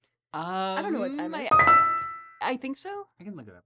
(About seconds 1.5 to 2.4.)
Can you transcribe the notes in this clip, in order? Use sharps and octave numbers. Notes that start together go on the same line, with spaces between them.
D#6
B6
E6